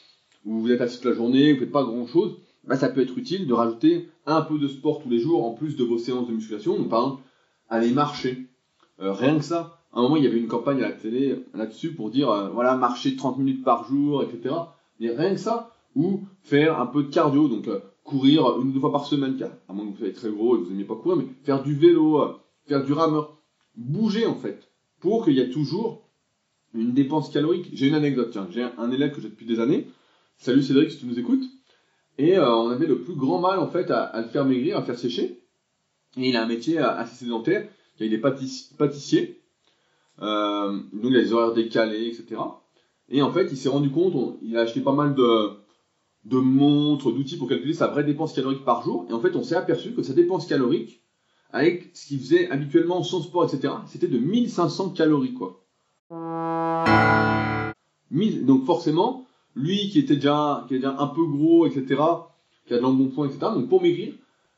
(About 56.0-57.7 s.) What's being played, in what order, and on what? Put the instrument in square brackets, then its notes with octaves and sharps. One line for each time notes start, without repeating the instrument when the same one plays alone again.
[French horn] E3
[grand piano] D2 A2